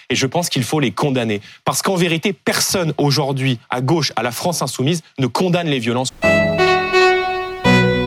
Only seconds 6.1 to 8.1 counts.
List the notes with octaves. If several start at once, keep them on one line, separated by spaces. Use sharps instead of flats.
F#2 E3 G#3 D4 E5
F#4
F#4
B1 B2 F#3 B3 B4